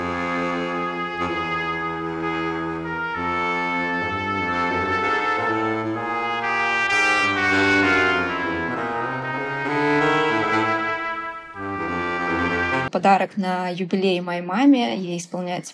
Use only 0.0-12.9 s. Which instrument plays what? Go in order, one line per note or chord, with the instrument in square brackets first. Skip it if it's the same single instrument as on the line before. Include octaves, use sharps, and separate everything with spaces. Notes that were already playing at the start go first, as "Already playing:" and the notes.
Already playing: [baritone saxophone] F2 [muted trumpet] G#4
[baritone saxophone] F2
E2
[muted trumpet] G#4
A#4
[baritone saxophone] F2 [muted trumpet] A4
[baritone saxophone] G#2
G2
F2
F#2
G2
F#2
G#2
A#2
A2
A2
[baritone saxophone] A#2 [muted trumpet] G#4
[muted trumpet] G4
[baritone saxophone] G#2 [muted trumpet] G4
[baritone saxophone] G2
[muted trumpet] F#4
[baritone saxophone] G2
[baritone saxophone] F#2 [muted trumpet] F4
[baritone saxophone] F2
[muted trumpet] E4
[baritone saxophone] E2
B2
[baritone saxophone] A#2 [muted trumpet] D#4
[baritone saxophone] B2
C3
[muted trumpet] D#4
[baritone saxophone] C3
C#3
C#3
[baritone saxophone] D3 [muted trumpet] E4
[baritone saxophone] D#3
A2
G#2
A2
[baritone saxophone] G2 [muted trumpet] G4
[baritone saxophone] E2
F2
F2
E2
F2
F2
C3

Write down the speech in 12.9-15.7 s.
подарок на юбилей моей маме, ей исполняется